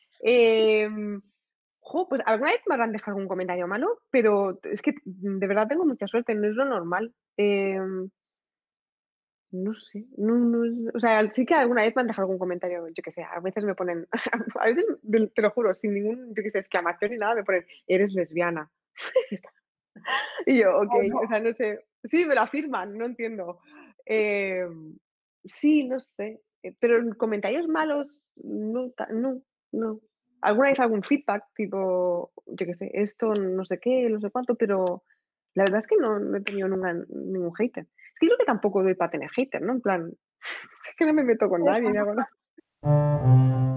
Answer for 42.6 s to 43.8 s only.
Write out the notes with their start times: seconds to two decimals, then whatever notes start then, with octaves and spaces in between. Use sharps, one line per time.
42.85 D3
43.21 C3